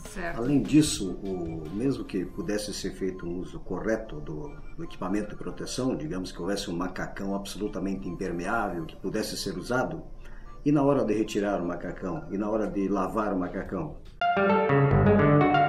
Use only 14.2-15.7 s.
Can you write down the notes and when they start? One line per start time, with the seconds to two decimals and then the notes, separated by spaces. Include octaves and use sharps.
14.21 F5
14.37 G3
14.49 A4
14.69 C#3
14.91 G1
15.06 G#3
15.19 D3
15.41 F#4
15.54 F5